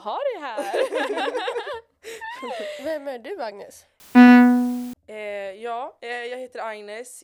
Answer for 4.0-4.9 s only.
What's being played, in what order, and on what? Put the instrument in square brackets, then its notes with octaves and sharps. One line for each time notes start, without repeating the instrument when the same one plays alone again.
[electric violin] B3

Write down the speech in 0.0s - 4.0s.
att ha dig här. Vem är du Agnes?